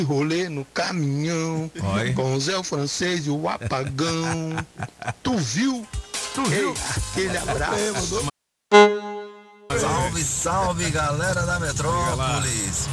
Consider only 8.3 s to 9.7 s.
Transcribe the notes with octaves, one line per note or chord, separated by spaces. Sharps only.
G#3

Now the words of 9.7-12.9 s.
Salve, salve galera da Metrópolis.